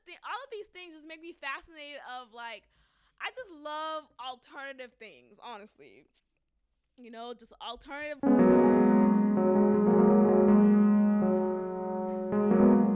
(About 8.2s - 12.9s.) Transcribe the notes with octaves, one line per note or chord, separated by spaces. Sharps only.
C#4
G#3 B3
F#3 A#3
G#3
G#3
F#3
G#3
G#3
F#3 A#3
G#3
F#3 A#3
F#3
G#3
F#3
G#3
F#3
G#3
F#3 A#3
G#3 B3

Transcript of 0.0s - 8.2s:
thing all of these things just make me fascinated of like I just love alternative things, honestly. You know just alternative